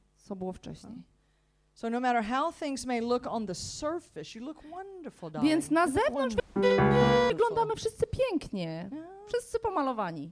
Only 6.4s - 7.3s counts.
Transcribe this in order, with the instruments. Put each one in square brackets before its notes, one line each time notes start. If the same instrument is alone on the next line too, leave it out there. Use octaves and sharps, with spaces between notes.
[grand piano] G3
[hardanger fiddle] B4
[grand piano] C#2
[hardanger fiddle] B4
[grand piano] A#3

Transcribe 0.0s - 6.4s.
co było wcześniej. So no matter how things may look on the surface, you look wonderful, darling. Więc na zewnątrz wonderful.